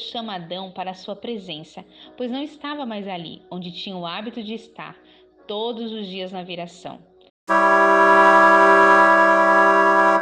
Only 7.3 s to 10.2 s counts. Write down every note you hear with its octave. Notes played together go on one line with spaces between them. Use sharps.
G3 E4 G4 C#5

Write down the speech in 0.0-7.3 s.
chama Adão para a sua presença, pois não estava mais ali, onde tinha o hábito de estar, todos os dias na viração.